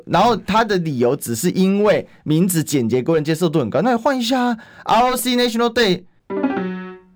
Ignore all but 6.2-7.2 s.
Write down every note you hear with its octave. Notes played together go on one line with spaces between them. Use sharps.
G3
D4
C#4
G4
F#3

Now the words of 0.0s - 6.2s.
然后他的理由只是因为名字简洁，国人接受度很高。那你换一下 ROC National Day，